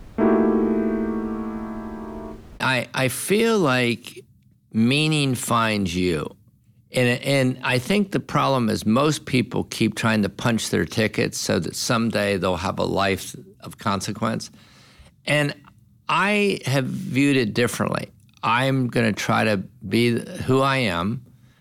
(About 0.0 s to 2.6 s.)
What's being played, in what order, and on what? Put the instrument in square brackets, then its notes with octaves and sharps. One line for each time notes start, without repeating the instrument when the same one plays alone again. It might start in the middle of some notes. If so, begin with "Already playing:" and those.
[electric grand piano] A3 A#3 D#4 E4 F#4 G4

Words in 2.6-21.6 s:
I, I feel like meaning finds you. And and I think the problem is most people keep trying to punch their tickets so that someday they'll have a life of consequence. And I have viewed it differently. I'm going to try to be who I am